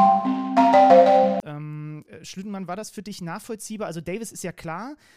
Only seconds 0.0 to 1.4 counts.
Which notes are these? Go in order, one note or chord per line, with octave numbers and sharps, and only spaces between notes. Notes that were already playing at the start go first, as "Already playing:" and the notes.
Already playing: G3 G5 C6
C4
C4 F5 A#5
D5 G5
G3 C5 F5
D5 G5
G3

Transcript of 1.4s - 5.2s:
Ähm, äh, Schlütenmann, war das für dich nachvollziehbar? Also Davis ist ja klar,